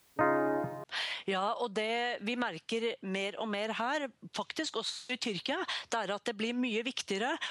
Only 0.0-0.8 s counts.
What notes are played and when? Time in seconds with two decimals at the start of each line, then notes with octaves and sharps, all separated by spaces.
0.19 C#3 D#4 F4